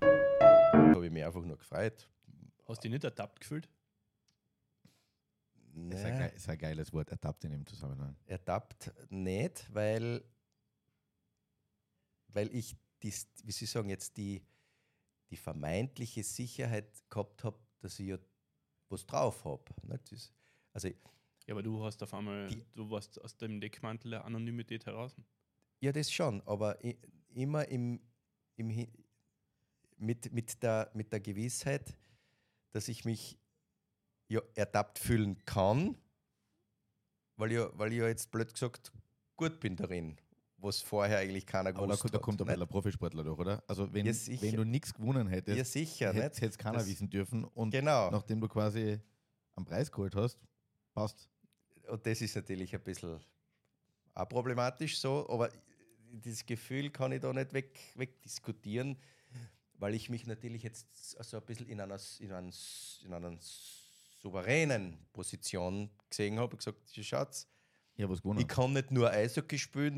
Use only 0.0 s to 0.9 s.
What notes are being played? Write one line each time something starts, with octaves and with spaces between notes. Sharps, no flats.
C#5
E5
D#2